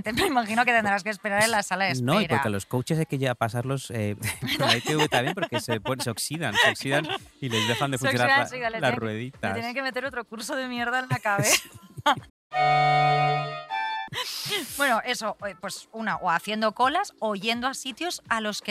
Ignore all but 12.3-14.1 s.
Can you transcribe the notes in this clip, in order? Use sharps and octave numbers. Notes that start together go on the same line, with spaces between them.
D3 D#5 F5 F#5
G5 A5